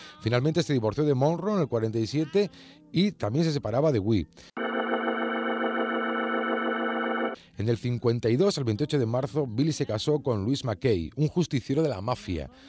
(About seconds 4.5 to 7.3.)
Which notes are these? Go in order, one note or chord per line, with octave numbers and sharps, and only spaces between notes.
A#3 C4 E4 G4 A4 F#5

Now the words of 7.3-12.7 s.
En el 52, el 28 de marzo, Billy se casó con Louis McKay, un justiciero de la mafia.